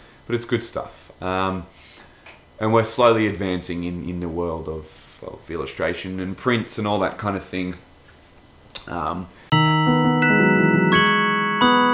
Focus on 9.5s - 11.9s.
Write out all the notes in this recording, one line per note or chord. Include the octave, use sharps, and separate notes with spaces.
D#3 A#5 E6 B6 F#7
B3
B3
F#6 B6 E7
G#3
F#3
E3
F#3
G#3 C#6 G#6 C#7 F#7
B3 B5 D#6 F#6